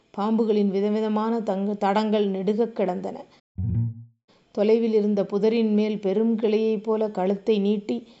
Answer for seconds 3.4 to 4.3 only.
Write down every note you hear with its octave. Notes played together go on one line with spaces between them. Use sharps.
F#2
A#2
F2
A#2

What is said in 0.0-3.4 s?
பாம்புகளின் விதவிதமான தடங்கள் நெடுகக் கிடந்தன.